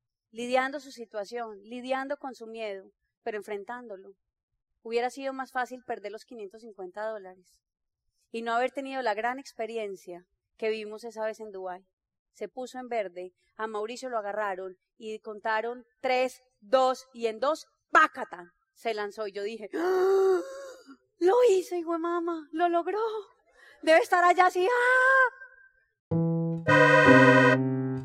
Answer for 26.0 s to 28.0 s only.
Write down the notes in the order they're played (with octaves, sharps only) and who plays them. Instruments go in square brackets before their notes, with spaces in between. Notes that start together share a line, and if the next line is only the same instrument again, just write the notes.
[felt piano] E3
[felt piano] D3 [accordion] B4 C5 D#5
[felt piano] C3 C#4 G4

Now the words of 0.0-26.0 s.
lidiando su situación, lidiando con su miedo, pero enfrentándolo. Hubiera sido más fácil perder los 550 dólares y no haber tenido la gran experiencia que vivimos esa vez en Dubái. Se puso en verde, a Mauricio lo agarraron y contaron tres, dos y en dos, ¡pácata! Se lanzó y yo dije, ¡Ah! lo hice, hijo de mamá, lo logró. Debe estar allá así, ¡ah!